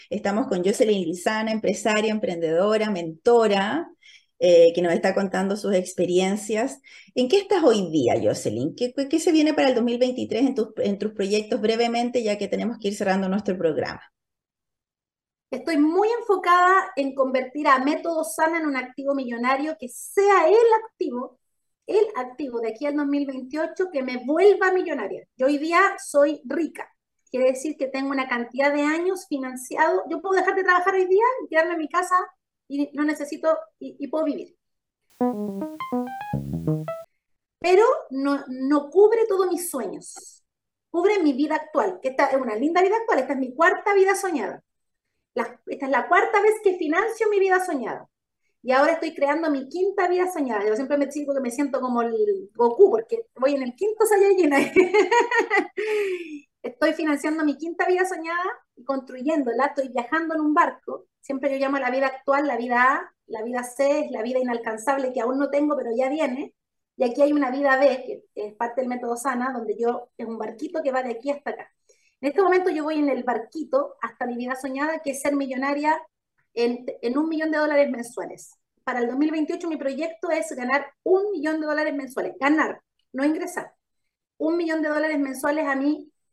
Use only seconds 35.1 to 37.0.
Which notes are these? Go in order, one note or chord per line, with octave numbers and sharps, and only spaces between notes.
B3
G#3
G3
D#4
C6
B3
G5
G#5
C#2
E2
D#3
E5